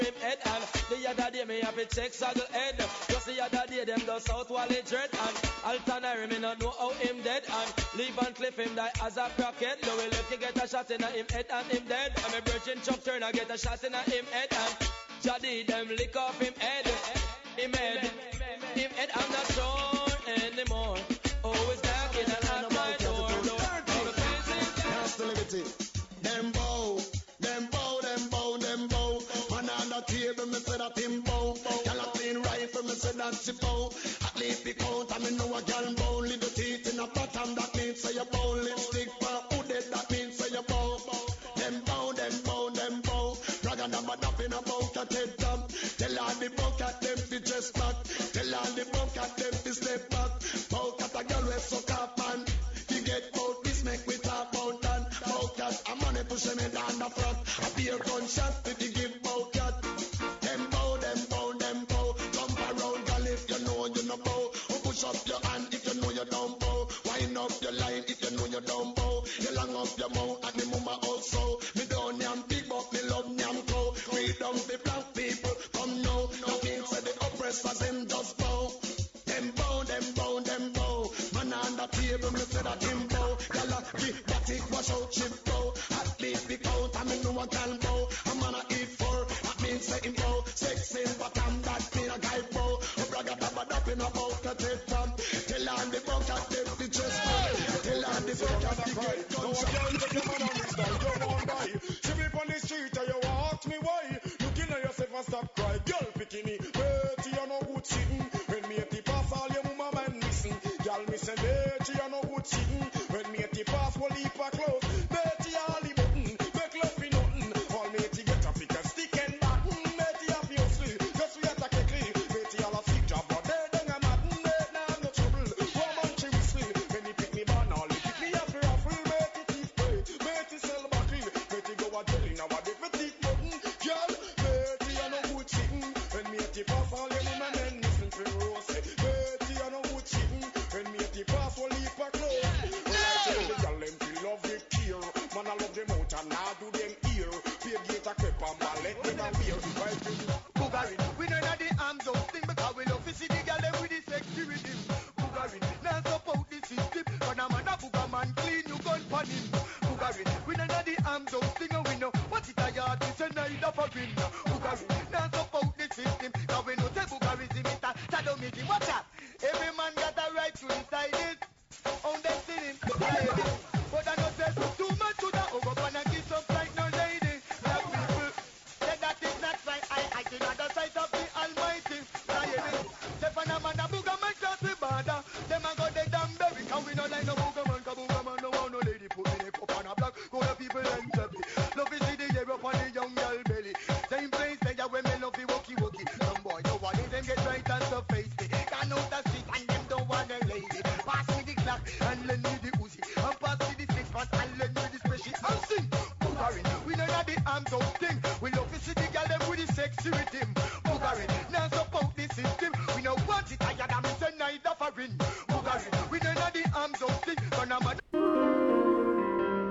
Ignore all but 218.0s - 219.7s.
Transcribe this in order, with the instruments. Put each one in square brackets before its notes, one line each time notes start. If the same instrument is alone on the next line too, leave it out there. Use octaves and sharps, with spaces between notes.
[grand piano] D#4 [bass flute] F4
[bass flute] G4
F4
[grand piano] C4
D4
A#3
A#3
G3
G3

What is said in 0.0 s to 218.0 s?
him head, and the other day me have to check saddle head, just the other day them go south he dread, and Altanari me not know how him dead, and leave and cliff him die as a crackhead, Louis Lucky get a shot in a him head and him dead, and me virgin Chuck Turner get a shot in a him head, and Jaddy them lick off him head, him head, I'm not sure anymore, always knocking at my door, door. That's the liberty. Them bow, them bow, them bow, them bow. Man on the table, me say that him bow. Gyal a clean rifle, me say that she bow. At least the count, I me know a bow. Dress back. Tell all the bucket them fi step back. Bucket a gyal we suck up and you get out this make we talk about that. Bucket a money push me down the front. A beer gunshot fi the give bucket. Them bow, them bow, them bow. Jump around, girl, if you know you no bow. Oh, push up your hand if you know you don't bow. Wind up your line if you know you don't bow. You long up your mouth and the mama also. The them just bow. Them bow, them bow, them bow. Man on the table, me say that him bow. Gyal a give that wash out chip bow. At least the count, I me know a gal bow. A man a eat four, that means say him bow. Sex in bottom, that mean a guy bow. A bragga dabba dap in a bout a take from. Tell on the bucket, them the chest bow. Tell on the bucket, the great gunshot. She be on the street and you ask me why. Looking at yourself and stop cry. Girl bikini, Say dirty you no good sitting. When me at the pass will leave her night of a ring. Boogarin, now support the system. Cause we know say Boogarism is a sadomism. Watch out, know that the arms out thing. We love to see the girl them with the sexy rhythm. Boogarin, now support the system. We know what it I got me say night of a ring. Boogarin, we know that the arms out thing. But now man